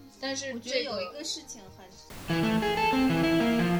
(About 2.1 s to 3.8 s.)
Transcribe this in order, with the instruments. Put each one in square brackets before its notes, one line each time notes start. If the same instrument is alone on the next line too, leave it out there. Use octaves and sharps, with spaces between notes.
[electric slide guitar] E3
A3
G#4
A4
C4
E3
E4
A#3
F3